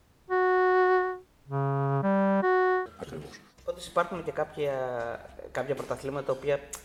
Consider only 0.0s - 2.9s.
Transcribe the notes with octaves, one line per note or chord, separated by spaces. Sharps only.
F#4
C#3
G3
F#4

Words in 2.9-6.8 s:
Ακριβώς. Πάντως υπάρχουν και κάποια, κάποια πρωταθλήματα τα οποία